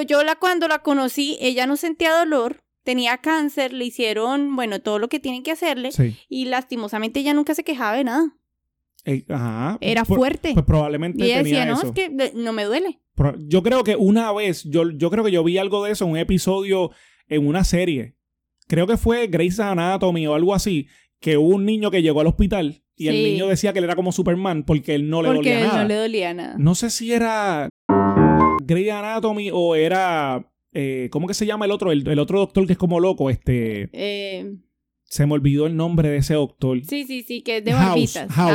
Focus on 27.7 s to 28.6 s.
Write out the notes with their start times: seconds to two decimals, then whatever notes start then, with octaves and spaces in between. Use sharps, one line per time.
27.89 G2
28.17 D#2
28.40 C6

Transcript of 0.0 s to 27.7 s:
yo la cuando la conocí, ella no sentía dolor, tenía cáncer, le hicieron, bueno, todo lo que tienen que hacerle Sí. y lastimosamente ella nunca se quejaba de nada. Eh, ajá. Era Por- fuerte. Pues probablemente y ella tenía decía, no, es que no me duele. Yo creo que una vez, yo, yo creo que yo vi algo de eso en un episodio en una serie. Creo que fue Grey's Anatomy o algo así, que hubo un niño que llegó al hospital y el niño decía que él era como Superman porque él no le porque dolía nada. no le dolía nada. No sé si era